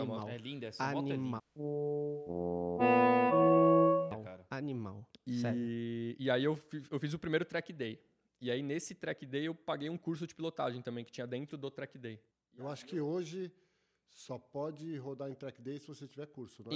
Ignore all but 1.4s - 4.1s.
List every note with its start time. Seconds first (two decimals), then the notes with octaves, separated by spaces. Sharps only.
1.57 D3
2.27 F2
2.79 A#2 B3
3.31 E3 C#5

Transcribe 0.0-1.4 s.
Animal. moto. É linda, essa moto é Animal.